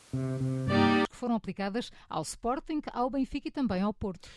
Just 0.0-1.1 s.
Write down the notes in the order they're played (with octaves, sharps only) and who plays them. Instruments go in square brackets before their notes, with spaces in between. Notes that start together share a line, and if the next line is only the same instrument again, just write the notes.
[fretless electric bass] C3
C3
[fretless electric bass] G2 [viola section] A#3 D#4 G4 D5